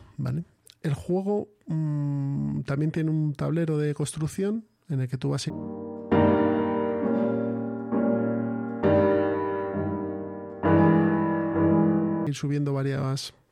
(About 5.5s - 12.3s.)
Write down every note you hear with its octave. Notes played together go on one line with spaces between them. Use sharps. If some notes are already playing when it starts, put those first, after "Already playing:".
Already playing: G2 D#3 G3 A#3
G2 D#3 G3 A#3
A#2 G3 C#4
A#2 G3 C#4
G2 D#3 G3
G2 D#3 G3
G2 E3 G#3
G2 E3 G#3